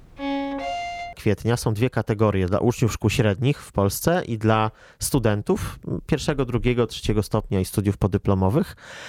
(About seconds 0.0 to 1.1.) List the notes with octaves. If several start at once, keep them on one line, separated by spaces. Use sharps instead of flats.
C#4
F5